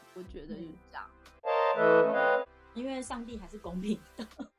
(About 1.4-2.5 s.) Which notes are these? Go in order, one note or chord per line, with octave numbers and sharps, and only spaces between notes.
A#4 C5 C#5 D#5 F5 A5
E3 A3 A4 B4 D#5 E5
A3 C#4
C4 B4 C#5 D#5 F5